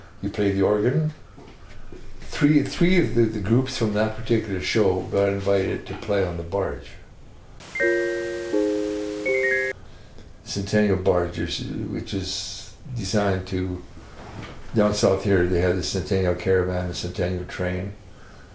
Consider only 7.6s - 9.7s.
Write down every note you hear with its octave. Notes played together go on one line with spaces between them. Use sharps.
C7
F4 A#4 C#5 G6 A#6
D#4 G#4 C5
G4 C5 C#7
C7
A#6
G#6 C7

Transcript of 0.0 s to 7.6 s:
he played the organ. Three three of the, the groups from that particular show got invited to play on the barge,